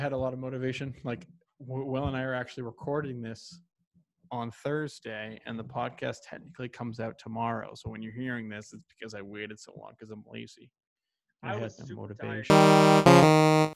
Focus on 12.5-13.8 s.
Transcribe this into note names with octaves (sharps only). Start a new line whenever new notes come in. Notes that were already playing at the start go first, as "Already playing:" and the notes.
Already playing: D#3 G3
C#3 F3
D#3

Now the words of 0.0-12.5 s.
had a lot of motivation. Like Will and I are actually recording this on Thursday, and the podcast technically comes out tomorrow. So when you're hearing this, it's because I waited so long because I'm lazy. I, had was no super tired